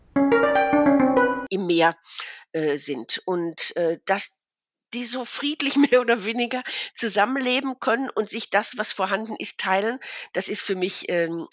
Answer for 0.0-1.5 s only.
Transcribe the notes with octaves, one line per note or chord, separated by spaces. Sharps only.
C#4
A#4
D5
G5
D4
C#4
C4
B4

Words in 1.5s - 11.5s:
im Meer äh, sind. Und äh, das die so friedlich mehr oder weniger zusammenleben können und sich das, was vorhanden ist, teilen, das ist für mich ähm,